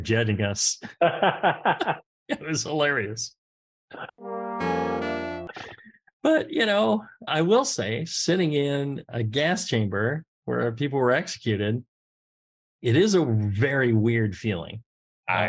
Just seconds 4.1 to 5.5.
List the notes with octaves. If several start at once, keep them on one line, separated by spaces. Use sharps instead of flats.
G3 A#3
F2 C#4 A4 G#5
D4 E5